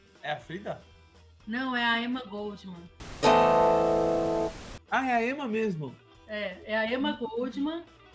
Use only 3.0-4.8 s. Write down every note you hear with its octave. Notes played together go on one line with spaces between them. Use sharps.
E3 A3 B3 A4 C5 D#5